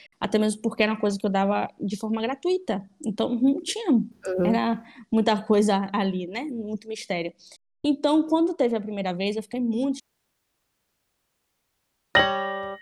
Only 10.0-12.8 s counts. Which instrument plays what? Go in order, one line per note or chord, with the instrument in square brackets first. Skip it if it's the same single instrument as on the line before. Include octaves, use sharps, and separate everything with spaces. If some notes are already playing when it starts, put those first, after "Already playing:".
[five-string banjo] G3 C#5 [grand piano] A#6 F#7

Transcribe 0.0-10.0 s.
até mesmo porque era uma coisa que eu dava de forma gratuita. Então não tinha, uhum. era muita coisa ali, né? Muito mistério. Então, quando teve a primeira vez, eu fiquei muito